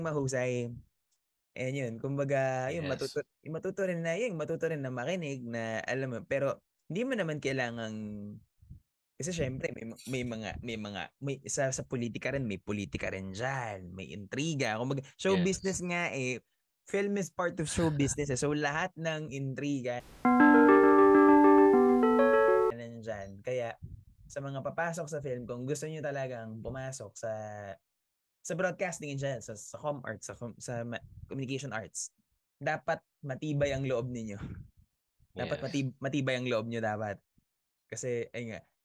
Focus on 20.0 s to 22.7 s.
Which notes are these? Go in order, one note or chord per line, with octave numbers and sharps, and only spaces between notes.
B3
D4
A#4
G4
D4
G4
D4
D4
G4
G4
B3
B3
A4
C#5
A4
F#4